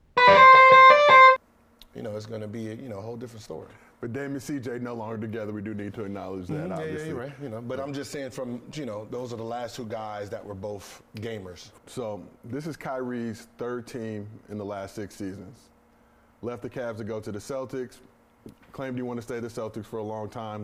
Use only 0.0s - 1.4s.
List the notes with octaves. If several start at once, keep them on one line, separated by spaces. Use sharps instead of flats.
B4
D5
C5
C5
C5
D5
C5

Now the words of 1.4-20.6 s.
you know, it's going to be you know a whole different story. But Dame and CJ no longer together. We do need to acknowledge that. Mm-hmm. Yeah, obviously. yeah, right. You know, but I'm just saying from you know those are the last two guys that were both gamers. So this is Kyrie's third team in the last six seasons. Left the Cavs to go to the Celtics. Claimed he wanted to stay at the Celtics for a long time.